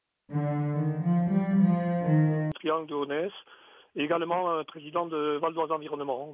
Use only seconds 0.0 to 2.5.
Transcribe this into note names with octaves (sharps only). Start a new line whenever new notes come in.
D3
D#3
F3
G3
F3
D#3